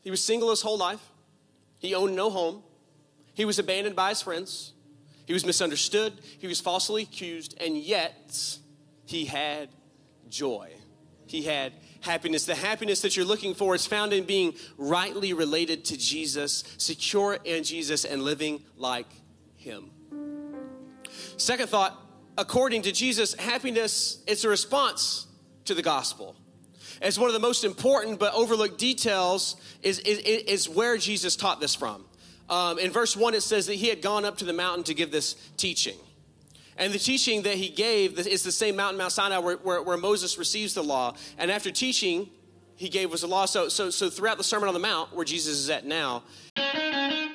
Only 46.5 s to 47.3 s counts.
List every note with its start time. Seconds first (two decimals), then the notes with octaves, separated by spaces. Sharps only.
46.58 C#4
46.75 D#4
46.93 C#4
47.10 D#4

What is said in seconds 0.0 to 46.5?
He was single his whole life, he owned no home, he was abandoned by his friends, he was misunderstood, he was falsely accused, and yet he had joy he had happiness. The happiness that you're looking for is found in being rightly related to Jesus, secure in Jesus, and living like Him. Second thought, according to Jesus, happiness is a response to the gospel. It's one of the most important but overlooked details is, is, is where Jesus taught this from. Um, in verse 1, it says that he had gone up to the mountain to give this teaching. And the teaching that he gave is the same mountain, Mount Sinai, where, where, where, Moses receives the law. And after teaching, he gave was the law. So, so, so throughout the Sermon on the Mount, where Jesus is at now,